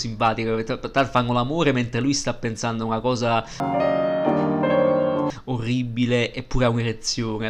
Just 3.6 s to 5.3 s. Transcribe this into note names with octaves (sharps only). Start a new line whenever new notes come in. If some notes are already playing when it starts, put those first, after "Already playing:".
Already playing: D#2 C#3 F#3 F5
D5
D#5
F#2 D#3 G3 A#3 D4 D5
C5
C#5
D3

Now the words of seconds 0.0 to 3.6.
simpatico. Fanno l'amore mentre lui sta pensando a una cosa